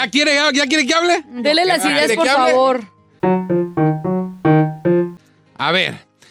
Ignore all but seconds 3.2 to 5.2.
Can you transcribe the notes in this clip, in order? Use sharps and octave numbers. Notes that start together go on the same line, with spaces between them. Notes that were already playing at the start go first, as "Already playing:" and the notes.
F#3
F3
D#3
F#3
D#3
F3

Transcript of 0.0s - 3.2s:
¿Ya quiere, ya quiere que hable? Dele las ¿Ya ideas, por favor.